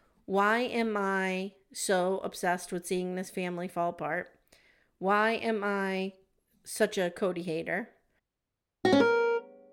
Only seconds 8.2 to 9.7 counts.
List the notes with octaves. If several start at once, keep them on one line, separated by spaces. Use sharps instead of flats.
F#4
C#4
A#4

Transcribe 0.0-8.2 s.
why am I so obsessed with seeing this family fall apart? Why am I such a Kody hater?